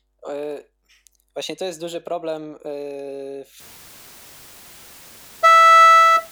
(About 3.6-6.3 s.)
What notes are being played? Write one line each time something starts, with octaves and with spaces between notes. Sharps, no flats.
E5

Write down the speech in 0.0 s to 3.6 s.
yy, właśnie to jest duży problem, yy,